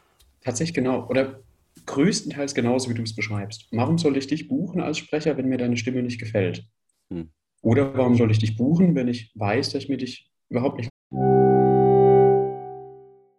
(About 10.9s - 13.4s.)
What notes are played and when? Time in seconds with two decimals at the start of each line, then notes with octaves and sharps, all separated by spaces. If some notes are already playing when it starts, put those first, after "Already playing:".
11.14 C2 G4 F#5